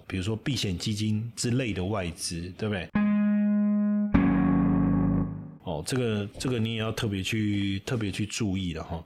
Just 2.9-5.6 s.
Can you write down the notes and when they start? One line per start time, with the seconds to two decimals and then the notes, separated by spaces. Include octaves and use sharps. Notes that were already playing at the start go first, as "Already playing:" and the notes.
2.95 G#3
4.14 G#1 F#3 A#3 C#4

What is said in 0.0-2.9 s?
比如说避险基金之类的外资，对不对？